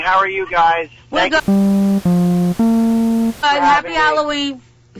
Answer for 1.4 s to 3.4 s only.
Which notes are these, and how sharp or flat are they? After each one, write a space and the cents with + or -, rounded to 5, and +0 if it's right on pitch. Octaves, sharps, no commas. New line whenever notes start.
G3 +10
F3 +20
A#3 -40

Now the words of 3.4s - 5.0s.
Happy having me. Halloween.